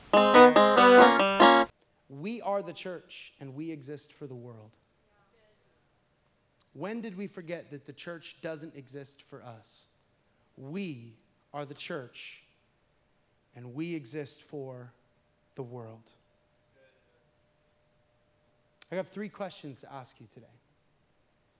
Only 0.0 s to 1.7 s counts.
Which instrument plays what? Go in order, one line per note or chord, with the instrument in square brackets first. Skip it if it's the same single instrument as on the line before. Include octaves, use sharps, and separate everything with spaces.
[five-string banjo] G#3 C4
[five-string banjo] D#3 [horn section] B3
[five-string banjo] G#3 C4
[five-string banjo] G3 [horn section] B3
[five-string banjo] A#3 C#4 F4
G3
A#3 C#4 F4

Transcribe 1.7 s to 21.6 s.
We are the church and we exist for the world. When did we forget that the church doesn't exist for us? We are the church and we exist for the world. I have three questions to ask you today.